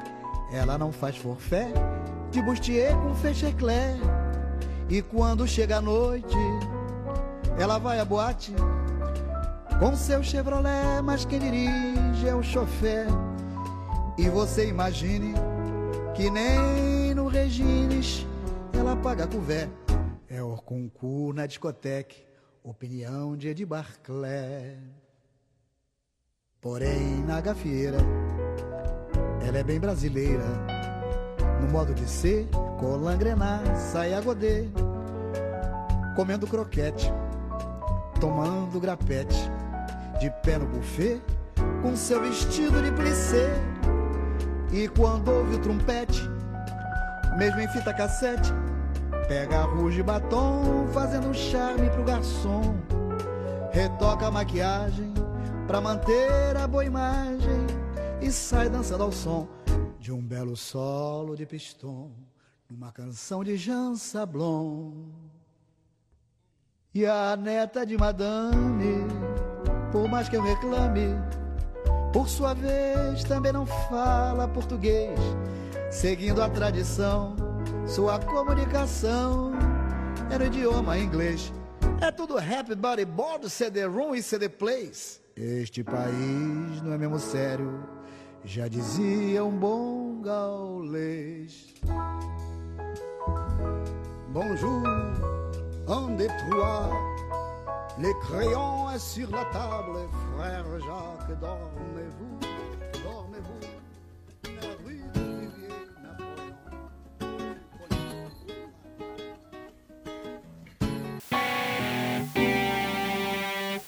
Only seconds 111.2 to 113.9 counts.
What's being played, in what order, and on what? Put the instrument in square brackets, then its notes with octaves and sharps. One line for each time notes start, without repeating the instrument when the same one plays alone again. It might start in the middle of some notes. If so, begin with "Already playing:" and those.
[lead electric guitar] B3 C#4 [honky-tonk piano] G5 C#6 A6
[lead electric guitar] B2 G#3
[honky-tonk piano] D2 C3 B3 [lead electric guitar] G3 G4